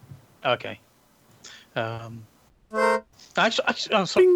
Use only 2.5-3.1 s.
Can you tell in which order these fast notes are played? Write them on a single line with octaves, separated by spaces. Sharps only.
A3 C5 A#4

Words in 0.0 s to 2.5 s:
Okay. Um,